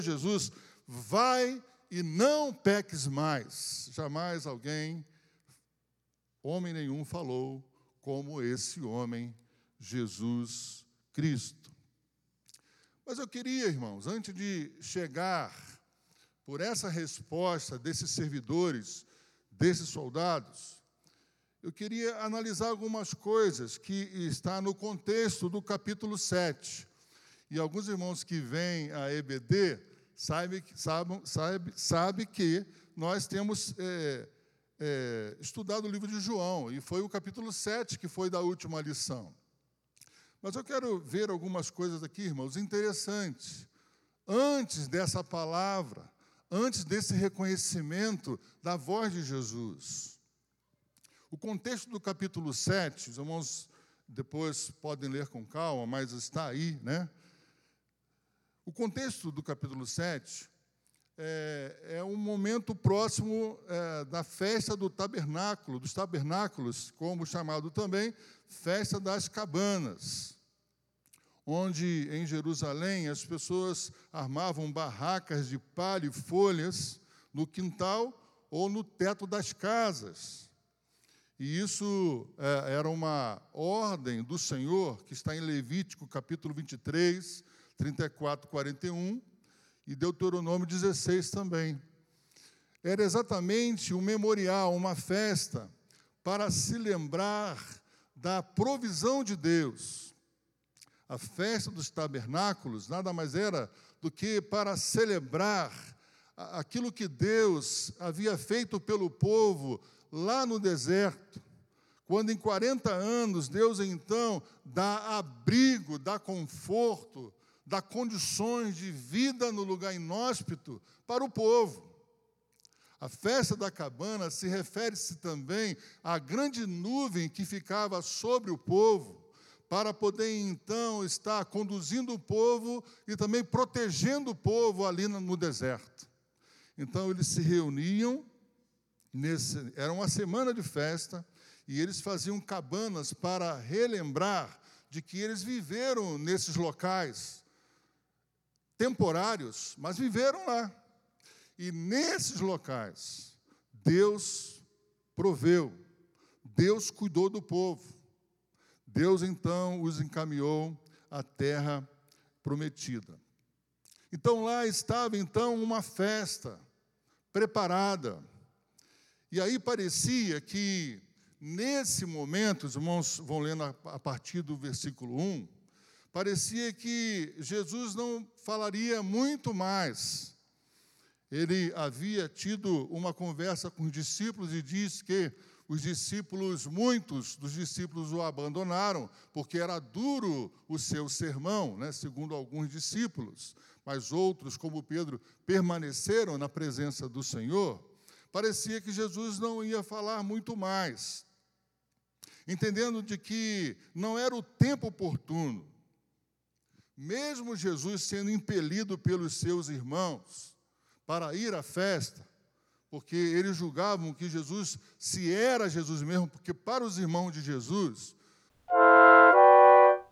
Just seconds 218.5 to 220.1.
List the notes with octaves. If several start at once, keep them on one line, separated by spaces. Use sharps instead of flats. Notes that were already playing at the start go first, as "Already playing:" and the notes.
E4 A4 C5 F5
F#4 B4 D5 G5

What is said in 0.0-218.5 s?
Jesus, vai e não peques mais. Jamais alguém, homem nenhum, falou como esse homem, Jesus Cristo. Mas eu queria, irmãos, antes de chegar por essa resposta desses servidores, desses soldados, eu queria analisar algumas coisas que está no contexto do capítulo 7. E alguns irmãos que vêm a EBD sabem sabe, sabe, sabe que nós temos é, é, estudado o livro de João, e foi o capítulo 7 que foi da última lição. Mas eu quero ver algumas coisas aqui, irmãos, interessantes. Antes dessa palavra, antes desse reconhecimento da voz de Jesus. O contexto do capítulo 7, os irmãos depois podem ler com calma, mas está aí, né? O contexto do capítulo 7 é, é um momento próximo é, da festa do tabernáculo, dos tabernáculos, como chamado também festa das cabanas onde em Jerusalém as pessoas armavam barracas de palha e folhas no quintal ou no teto das casas. E isso é, era uma ordem do Senhor, que está em Levítico capítulo 23, 34, 41, e Deuteronômio 16 também. Era exatamente um memorial, uma festa, para se lembrar da provisão de Deus a festa dos tabernáculos nada mais era do que para celebrar aquilo que Deus havia feito pelo povo lá no deserto. Quando em 40 anos Deus então dá abrigo, dá conforto, dá condições de vida no lugar inóspito para o povo. A festa da cabana se refere-se também à grande nuvem que ficava sobre o povo para poder então estar conduzindo o povo e também protegendo o povo ali no deserto. Então eles se reuniam, nesse, era uma semana de festa, e eles faziam cabanas para relembrar de que eles viveram nesses locais temporários, mas viveram lá. E nesses locais, Deus proveu, Deus cuidou do povo. Deus então os encaminhou à terra prometida. Então lá estava então uma festa preparada. E aí parecia que nesse momento, os irmãos vão lendo a partir do versículo 1, parecia que Jesus não falaria muito mais. Ele havia tido uma conversa com os discípulos e diz que os discípulos, muitos dos discípulos o abandonaram, porque era duro o seu sermão, né, segundo alguns discípulos, mas outros, como Pedro, permaneceram na presença do Senhor. Parecia que Jesus não ia falar muito mais, entendendo de que não era o tempo oportuno. Mesmo Jesus sendo impelido pelos seus irmãos para ir à festa, porque eles julgavam que Jesus, se era Jesus mesmo, porque para os irmãos de Jesus,